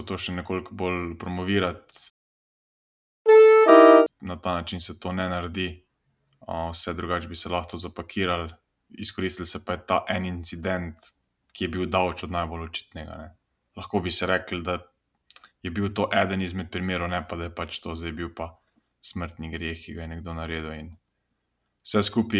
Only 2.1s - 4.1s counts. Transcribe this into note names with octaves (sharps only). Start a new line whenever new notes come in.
A4
D#4 E4 G4 A#4 D#5